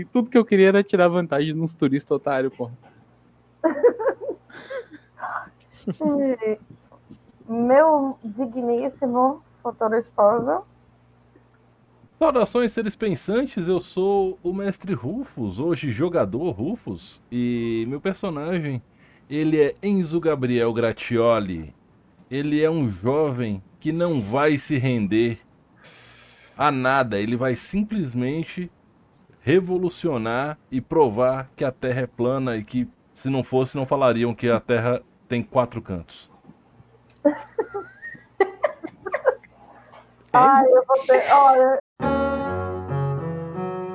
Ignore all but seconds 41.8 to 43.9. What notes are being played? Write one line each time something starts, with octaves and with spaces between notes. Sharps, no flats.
D#2 C#4
F#2
C#3
E3
F#3